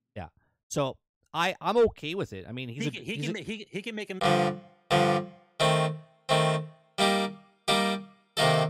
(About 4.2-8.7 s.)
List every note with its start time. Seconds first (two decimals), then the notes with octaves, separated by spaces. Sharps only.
4.21 G2 D3 F3
4.91 G2 D3 F3
5.60 D#3 A3 C4
6.29 D#3 A3 C4
6.98 G3 A#3 D#4 G4
7.68 G3 A#3 D#4 G4
8.37 C3 D#3 A#3 D#4 A4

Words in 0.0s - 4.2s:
Yeah. So I I'm okay with it. I mean, he's he a, can, he, he's can, a- he, he can make him